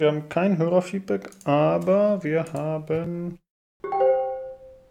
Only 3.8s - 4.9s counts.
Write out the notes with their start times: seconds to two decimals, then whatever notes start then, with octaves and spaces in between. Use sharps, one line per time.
3.84 G4
3.92 G5
4.00 C5